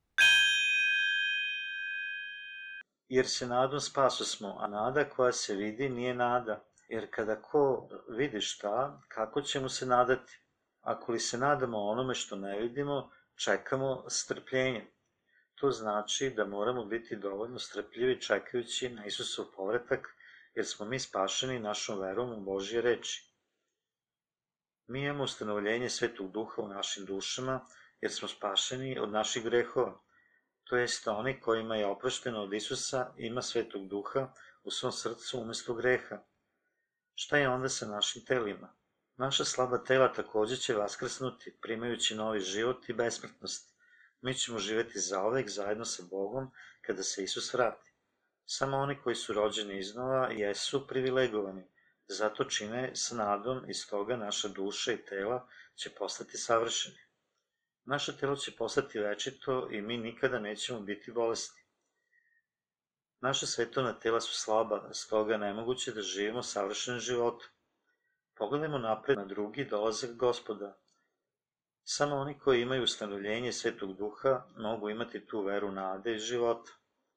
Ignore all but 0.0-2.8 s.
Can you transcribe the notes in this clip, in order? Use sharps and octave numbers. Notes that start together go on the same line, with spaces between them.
G6 G#6 D#7 G7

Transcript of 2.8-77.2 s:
Jer se nadom spaso smo, a nada koja se vidi nije nada. Jer kada ko vidi šta, kako ćemo se nadati? Ako li se nadamo onome što ne vidimo, čekamo strpljenje. To znači da moramo biti dovoljno strpljivi čekajući na Isusov povratak, jer smo mi spašeni našom verom u Božje reči. Mi imamo ustanovljenje Svetog Duha u našim dušama, jer smo spašeni od naših grehova. To jest oni kojima je oprošteno od Isusa ima Svetog Duha u svom srcu umesto greha. Šta je onda sa našim telima? Naša slaba tela takođe će vaskrsnuti, primajući novi život i besmrtnost. Mi ćemo živeti zaovek zajedno sa Bogom kada se Isus vrati. Samo oni koji su rođeni iznova jesu privilegovani, zato čine s nadom i stoga naša duša i tela će postati savršeni. Naše telo će postati večito i mi nikada nećemo biti bolesti. Naša svetovna tela su slaba, stoga nemoguće da živimo savršen život. Pogledajmo napred na drugi dolazak gospoda, Samo oni koji imaju ustanovljenje Svetog Duha mogu imati tu veru nade i života.